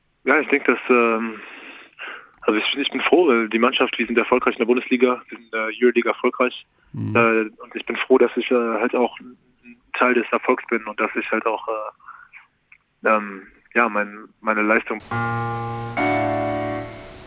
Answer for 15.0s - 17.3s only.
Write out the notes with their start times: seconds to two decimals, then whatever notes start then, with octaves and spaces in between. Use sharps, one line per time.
15.11 A#2
15.97 A2 D4 F#4 F5 C#7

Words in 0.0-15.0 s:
Ja, ich denke, dass ähm, also ich, ich, bin froh, weil die Mannschaft, wir sind erfolgreich in der Bundesliga, wir sind in der Euroleague erfolgreich. Mhm. Äh, und ich bin froh, dass ich äh, halt auch ein Teil des Erfolgs bin und dass ich halt auch äh, ähm, ja, mein, meine Leistung